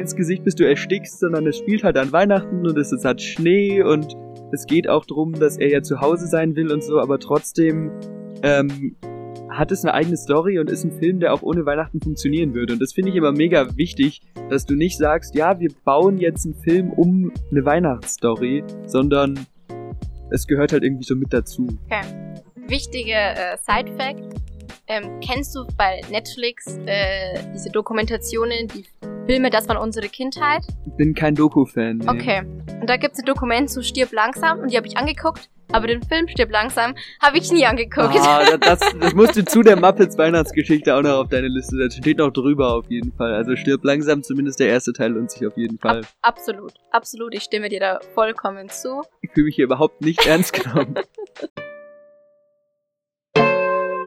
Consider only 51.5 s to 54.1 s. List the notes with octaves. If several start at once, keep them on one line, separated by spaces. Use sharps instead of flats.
D5
D3 F#3 A#3 A4 C5 C#5 C6